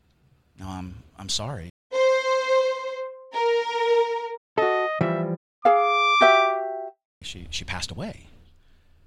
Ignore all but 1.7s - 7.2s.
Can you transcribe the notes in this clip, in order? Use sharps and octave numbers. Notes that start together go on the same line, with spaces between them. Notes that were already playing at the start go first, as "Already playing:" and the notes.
C5
A#4
F#4 A4 D#5
E3 F3 G3 E5
G#4 F5 D6
F#4 G4 E5